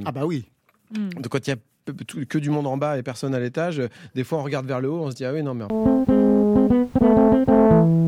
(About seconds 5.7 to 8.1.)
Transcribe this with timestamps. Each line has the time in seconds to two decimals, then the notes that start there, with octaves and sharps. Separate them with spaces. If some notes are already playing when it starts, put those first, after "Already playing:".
Already playing: A3
5.86 C4
6.09 G#3 C4
6.56 C4
6.70 B3
6.96 C4
7.01 A3 B3
7.17 C4
7.32 C4
7.48 A3 C4
7.71 E3